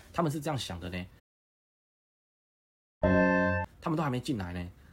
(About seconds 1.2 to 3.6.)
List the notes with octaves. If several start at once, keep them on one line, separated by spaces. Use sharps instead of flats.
F#2 C5 D#5 A5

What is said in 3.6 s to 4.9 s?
他们都还没进来呢，